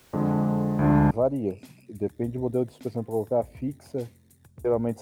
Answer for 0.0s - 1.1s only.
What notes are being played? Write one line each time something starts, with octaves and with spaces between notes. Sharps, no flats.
F2 D3 G#3
D2 D3 F3 G#3 D4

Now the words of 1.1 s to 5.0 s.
varia. Depende do modelo de suspensão para colocar fixa. Geralmente